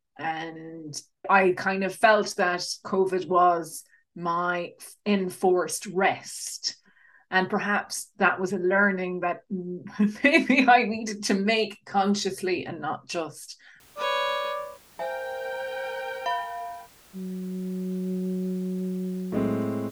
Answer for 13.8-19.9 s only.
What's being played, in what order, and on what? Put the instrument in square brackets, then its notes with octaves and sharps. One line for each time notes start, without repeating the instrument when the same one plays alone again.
[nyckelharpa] B4 C#5 [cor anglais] D5
[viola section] A#4 G5 [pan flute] C5 [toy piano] E5 G#5
[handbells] F5 [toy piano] B5
[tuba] F#3
[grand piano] A2 G#3 C4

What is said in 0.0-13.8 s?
And I kind of felt that COVID was my enforced rest and perhaps that was a learning that maybe I needed to make consciously and not just